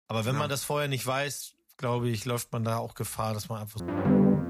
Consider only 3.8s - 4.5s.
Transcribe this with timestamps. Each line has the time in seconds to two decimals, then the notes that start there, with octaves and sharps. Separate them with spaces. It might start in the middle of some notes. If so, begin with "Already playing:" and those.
Already playing: F2
3.88 G2
3.97 F#2
4.05 F2 D3 G3 B3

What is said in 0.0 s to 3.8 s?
Aber wenn ja. man das vorher nicht weiß, glaube ich, läuft man da auch Gefahr, dass man einfach